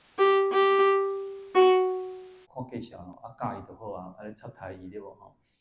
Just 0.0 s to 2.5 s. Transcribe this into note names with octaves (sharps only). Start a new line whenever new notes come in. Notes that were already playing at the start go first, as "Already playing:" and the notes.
G4
G4
F#4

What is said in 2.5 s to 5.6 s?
看计较哦，啊，介意就好啊，啊，咧插台语对不哈？